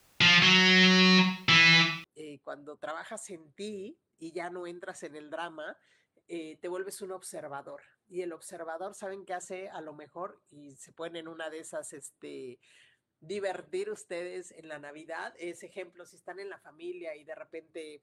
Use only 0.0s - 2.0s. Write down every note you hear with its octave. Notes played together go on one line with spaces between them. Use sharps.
F3
F#3
E3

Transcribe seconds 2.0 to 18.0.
eh, cuando trabajas en ti y ya no entras en el drama, eh, te vuelves un observador. Y el observador, ¿saben qué hace? A lo mejor, y se ponen en una de esas, este, divertir ustedes en la Navidad. Es ejemplo, si están en la familia y de repente,